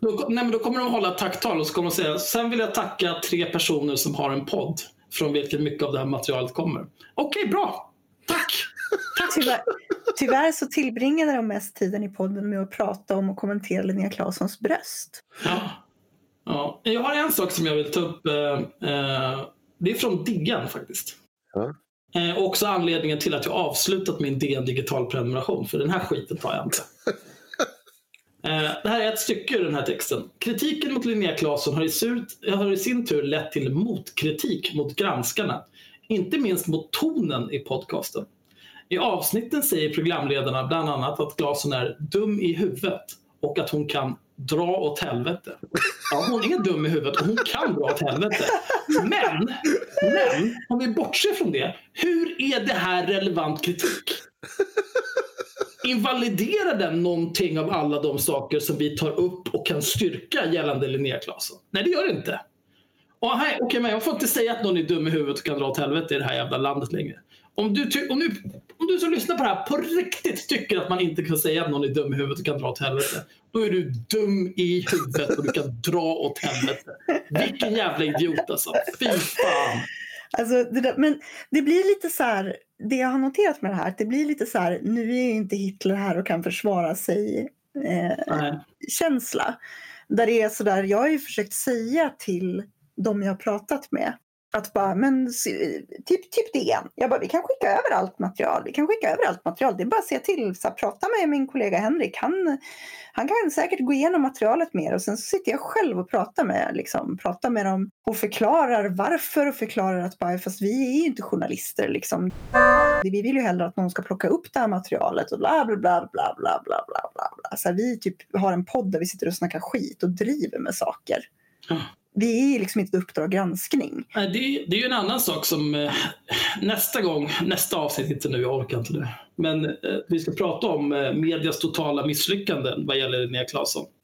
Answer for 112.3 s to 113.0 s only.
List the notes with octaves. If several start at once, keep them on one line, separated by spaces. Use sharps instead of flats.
B3 C5 D5
D4